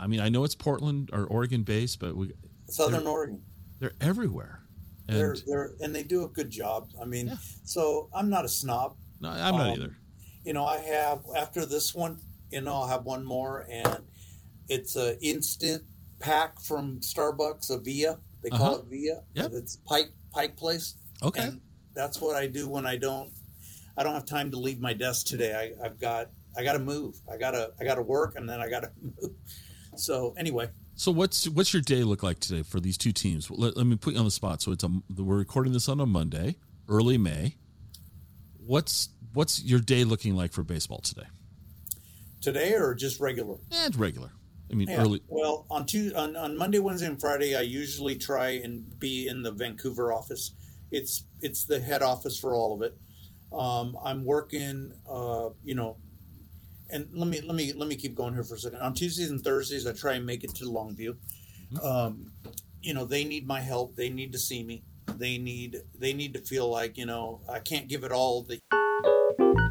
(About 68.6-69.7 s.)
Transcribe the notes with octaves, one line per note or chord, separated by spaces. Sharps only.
G#4 A5 C#6 F#6
G#4 B4 C#5 D5
C4 F4 G4 A#4
A1 A#5 F#6